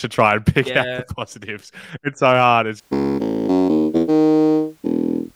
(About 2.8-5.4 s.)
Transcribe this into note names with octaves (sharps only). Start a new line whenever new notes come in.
C#2
A1
F#2
D#2
E2
D#3
E1